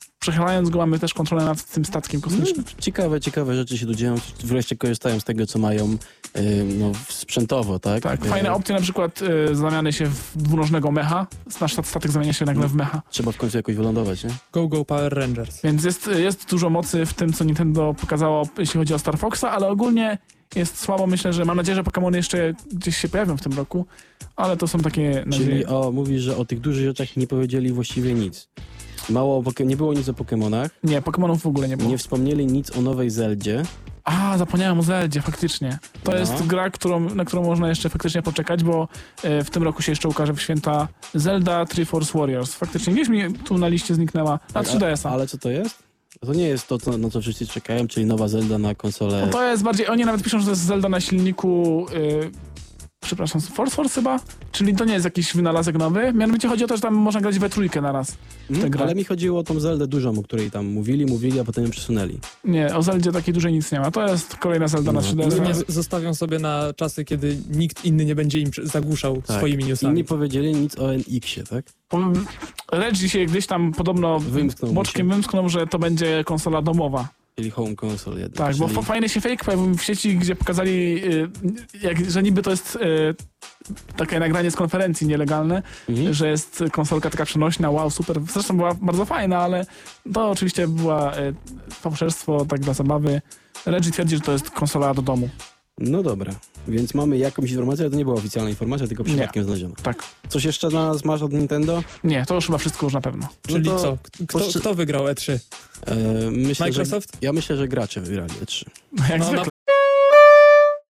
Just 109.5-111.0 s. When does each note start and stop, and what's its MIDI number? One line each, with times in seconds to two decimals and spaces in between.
109.68 110.10 73
110.10 110.71 74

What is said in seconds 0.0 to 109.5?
przechylając go mamy też kontrolę nad tym statkiem kosmicznym. No, ciekawe, ciekawe rzeczy się tu dzieją. Wreszcie korzystają z tego, co mają y, no, sprzętowo, tak? Tak, Y, fajne opcje, na przykład y, zamiany się w dwunożnego mecha. Nasz stat- statek zamienia się nagle w mecha. Trzeba w końcu jakoś wylądować, nie? Go Go Power Rangers. Więc jest, jest dużo mocy w tym, co Nintendo pokazało, jeśli chodzi o Star Foxa, ale ogólnie jest słabo. Myślę, że mam nadzieję, że Pokémony jeszcze gdzieś się pojawią w tym roku, ale to są takie nadzieje. Czyli o, mówisz, że o tych dużych rzeczach nie powiedzieli właściwie nic. Mało nie było nic o Pokémonach, Nie, Pokémonów w ogóle nie było. nie wspomnieli nic o nowej Zeldzie. A, zapomniałem o Zeldzie, faktycznie. To No. jest gra, którą, na którą można jeszcze faktycznie poczekać, bo e, w tym roku się jeszcze ukaże w święta Zelda Three Force Warriors. Faktycznie gdzieś mi tu na liście zniknęła. Na 3DS-a. Ale co to jest? To nie jest to, co, na co wszyscy czekają, czyli nowa Zelda na konsolę. No to jest bardziej, oni nawet piszą, że to jest Zelda na silniku, y, przepraszam, Force Force chyba? Czyli to nie jest jakiś wynalazek nowy. Mianowicie chodzi o to, że tam można grać we trójkę na raz. Mm, ale mi chodziło o tą Zeldę dużą, o której tam mówili, mówili, a potem ją przesunęli. Nie, o Zeldzie takiej dużej nic nie ma. To jest kolejna Zelda na No. 3DS. Nie z- zostawią sobie na czasy, kiedy nikt inny nie będzie im zagłuszał Tak. swoimi I newsami. nie powiedzieli nic o NX-ie, tak? Reggie się gdzieś tam podobno Wymknął boczkiem się. wymsknął, że to będzie konsola domowa. Czyli home console jeden. Tak, bo czyli... fa- fajny się fake pojawił w sieci, gdzie pokazali, y, jak, że niby to jest y, takie nagranie z konferencji nielegalne, Mhm. że jest konsolka taka przenośna, wow, super. Zresztą była bardzo fajna, ale to oczywiście była y, fałszerstwo, tak dla zabawy. Reggie twierdzi, że to jest konsola do domu. No dobra, więc mamy jakąś informację, ale to nie była oficjalna informacja, tylko przypadkiem znaleziona. Tak. Coś jeszcze dla nas masz od Nintendo? Nie, to już chyba wszystko już na pewno. Czyli No to co? Kto, kto wygrał E3? E, myślę, Microsoft? Że, ja myślę, że gracze wygrali E3. Jak No na zwykle.